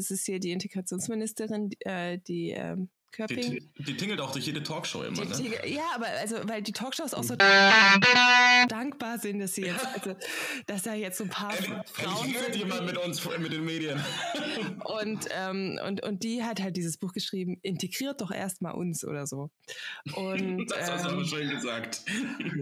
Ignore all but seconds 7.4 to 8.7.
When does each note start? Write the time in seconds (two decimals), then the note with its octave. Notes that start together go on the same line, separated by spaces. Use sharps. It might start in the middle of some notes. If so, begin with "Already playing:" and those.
Already playing: G3
7.71 A3
7.82 G3
8.04 B3
8.16 B3